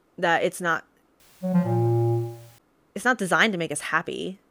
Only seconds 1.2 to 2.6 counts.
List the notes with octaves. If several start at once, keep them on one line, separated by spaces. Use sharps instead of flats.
F#3
F3
A#2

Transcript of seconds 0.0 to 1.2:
that it's not